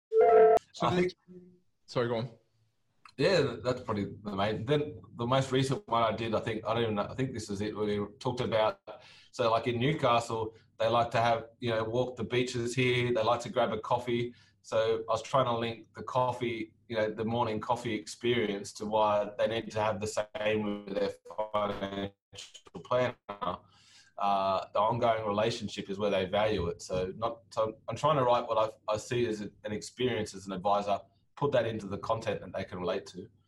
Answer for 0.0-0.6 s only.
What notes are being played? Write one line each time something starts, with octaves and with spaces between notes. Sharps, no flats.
A4
B4 F5
A4 E5
F5